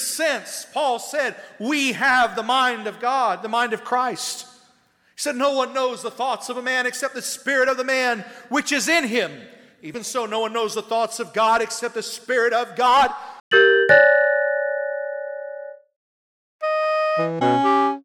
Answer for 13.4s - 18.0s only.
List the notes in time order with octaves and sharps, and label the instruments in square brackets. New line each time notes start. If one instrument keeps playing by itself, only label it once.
[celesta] G4 A#4 G6 A6 F#7
C#5 D5 G#5 F#6 A6 A#6
[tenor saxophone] D#5
[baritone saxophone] E3
[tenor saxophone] B2 [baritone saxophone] C#4
[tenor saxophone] G4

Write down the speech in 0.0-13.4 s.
sense, Paul said, we have the mind of God, the mind of Christ. He said, No one knows the thoughts of a man except the spirit of the man which is in him. Even so, no one knows the thoughts of God except the spirit of God.